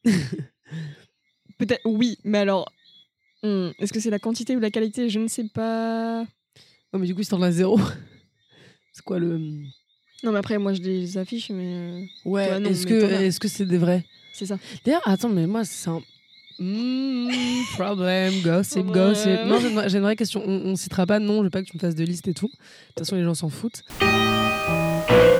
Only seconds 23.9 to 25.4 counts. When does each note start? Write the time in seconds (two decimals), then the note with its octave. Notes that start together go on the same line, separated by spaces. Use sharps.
24.01 A2 G3 G4 D#5
24.68 E3 D5
25.09 B1 A#2 E3 F3 D4 B4
25.21 C5